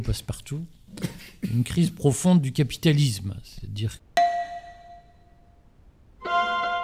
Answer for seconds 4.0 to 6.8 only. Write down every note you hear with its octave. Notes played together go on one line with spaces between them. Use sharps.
F5
B4 F5 C6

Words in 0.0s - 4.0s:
passe-partout, une crise profonde du capitalisme. C'est-à-dire